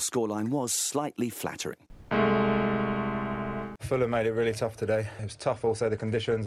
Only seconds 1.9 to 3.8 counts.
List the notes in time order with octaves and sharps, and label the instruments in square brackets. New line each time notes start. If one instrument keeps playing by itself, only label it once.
[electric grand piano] C2 G#3 A3